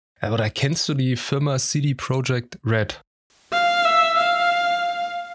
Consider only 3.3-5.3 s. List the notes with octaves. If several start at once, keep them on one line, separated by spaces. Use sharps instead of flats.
F5
E5
F5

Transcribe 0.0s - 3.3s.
oder kennst du die Firma CD Projekt Red?